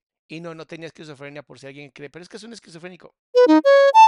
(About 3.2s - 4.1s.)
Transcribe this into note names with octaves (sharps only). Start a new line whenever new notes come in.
B4
D#4
C#5
A5